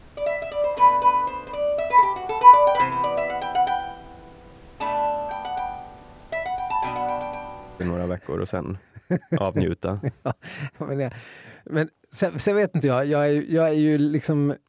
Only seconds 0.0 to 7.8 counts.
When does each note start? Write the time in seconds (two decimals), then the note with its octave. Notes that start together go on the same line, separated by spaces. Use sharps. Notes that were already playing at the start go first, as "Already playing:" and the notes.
0.17 D5
0.26 E5
0.42 E5
0.51 D5
0.64 C5
0.77 B2 A3 D4 B4
1.02 B4
1.27 C5
1.47 C5
1.53 D5
1.78 E5
1.90 B4
1.98 A4
2.03 G4
2.16 F#4
2.29 A4
2.41 B4
2.53 D5
2.67 G5
2.75 B4
2.79 C3 E3 B3 C5
2.92 C5
3.04 D5
3.17 E5
3.30 F#5
3.41 G5
3.55 F#5
3.67 G5
4.80 B2 A3 D4 A5
5.31 G5
5.45 F#5
5.57 G5
6.32 E5
6.45 F#5
6.58 G5
6.70 A5
6.82 B2 F#3 B3 D4 G5
6.96 F#5
7.08 G5
7.21 G5
7.33 G5